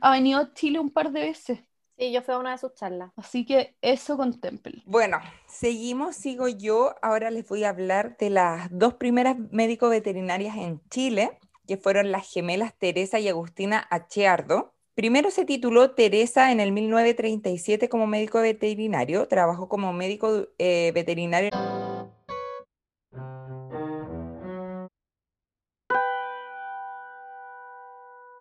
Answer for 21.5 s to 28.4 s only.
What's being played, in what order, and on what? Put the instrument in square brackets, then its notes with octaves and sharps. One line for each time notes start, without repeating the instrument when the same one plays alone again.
[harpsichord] A1 F3 G3 B3 C5
B4 C#5
[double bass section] C3
D#3
E2
F#3
[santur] B4 G5